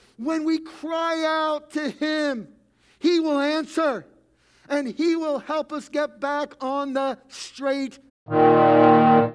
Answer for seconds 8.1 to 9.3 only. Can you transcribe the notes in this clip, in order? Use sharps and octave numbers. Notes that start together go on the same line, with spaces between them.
A#2 D#3